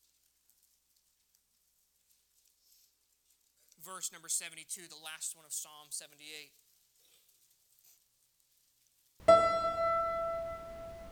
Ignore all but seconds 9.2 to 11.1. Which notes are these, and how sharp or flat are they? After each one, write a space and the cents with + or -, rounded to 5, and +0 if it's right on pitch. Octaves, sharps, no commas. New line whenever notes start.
E5 +15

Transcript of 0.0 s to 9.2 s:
Verse number 72, the last one of Psalm 78.